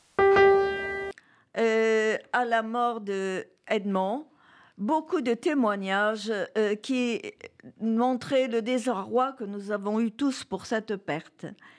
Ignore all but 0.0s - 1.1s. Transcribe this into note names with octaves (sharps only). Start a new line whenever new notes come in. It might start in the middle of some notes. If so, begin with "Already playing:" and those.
G4
G4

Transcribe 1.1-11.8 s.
euh, à la mort de Edmond, beaucoup de témoignages euh, qui montraient le désarroi que nous avons eu tous pour cette perte.